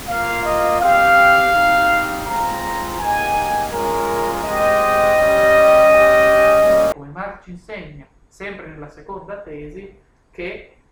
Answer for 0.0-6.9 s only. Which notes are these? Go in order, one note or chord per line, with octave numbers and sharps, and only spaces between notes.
A#3 F4 F5
D#5
C4 G4 F5
C4 D#4 G4
G#3 C4 F4 A#5
A#3 D#4 G4 G#5
G#3 C#4 F4 A#4
G#3 C4 G4 D#5
G3 C#4 G4
G#3 C#4 G4
G3 A#3 C#4